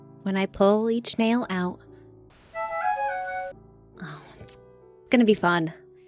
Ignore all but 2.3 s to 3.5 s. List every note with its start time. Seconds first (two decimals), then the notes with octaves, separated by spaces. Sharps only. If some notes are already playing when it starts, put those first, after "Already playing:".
2.55 E5 A5
2.68 E5 G#5
2.82 F#5 G#5
2.96 C#5 G#5
3.09 F#5
3.27 F#5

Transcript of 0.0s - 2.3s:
when I pull each nail out.